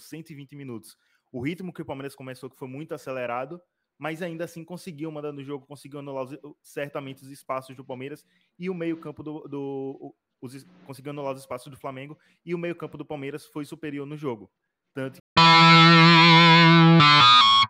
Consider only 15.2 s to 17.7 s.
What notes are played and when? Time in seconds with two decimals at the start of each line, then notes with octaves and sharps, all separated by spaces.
15.37 E3
17.00 D3
17.20 B2
17.41 A2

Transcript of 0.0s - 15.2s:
120 minutos. O ritmo que o Palmeiras começou, que foi muito acelerado, mas ainda assim conseguiu mandar no jogo, conseguiu anular certamente os espaços do Palmeiras e o meio-campo do. do os, conseguiu anular os espaços do Flamengo e o meio-campo do Palmeiras foi superior no jogo. Tanto